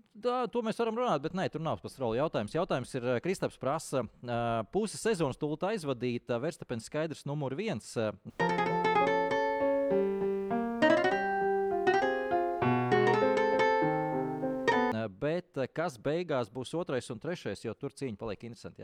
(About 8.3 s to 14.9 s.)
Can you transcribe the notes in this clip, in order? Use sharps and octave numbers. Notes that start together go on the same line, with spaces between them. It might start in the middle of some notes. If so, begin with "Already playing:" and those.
F3 A#4
A4
G#4
F3 A4
A4
C#4 G#4
A4
C#4 A4
C#4
G3
G3
A#3
C#4 D#4
E4
F4
F#4
G3 G4
G3
F4
F#4
G4
C4 G#4
F4
B2
G#3 F#4
A#4
A4
C4
A4
C4
A4
D#3
C3
C4
A#4
B3 A4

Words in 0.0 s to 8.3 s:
tā, to mēs varam runāt, bet nē, tur nav tas trola jautājums. Jautājums ir, Kristaps prasa, uh, pusi sezonas tūlīt aizvadīta, Verstapens skaidrs numur viens, uh,